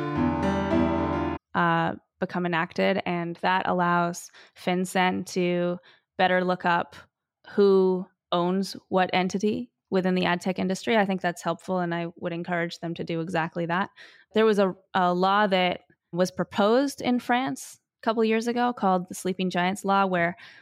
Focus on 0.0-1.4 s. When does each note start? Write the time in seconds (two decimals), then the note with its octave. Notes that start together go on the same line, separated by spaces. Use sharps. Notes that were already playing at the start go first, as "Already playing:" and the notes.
Already playing: D3 F4
0.16 E2
0.43 G3
0.70 E2 E4
0.98 D3
1.13 F4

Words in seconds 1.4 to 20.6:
uh, become enacted and that allows fincen to better look up who owns what entity within the ad tech industry i think that's helpful and i would encourage them to do exactly that there was a, a law that was proposed in france a couple years ago called the sleeping giants law where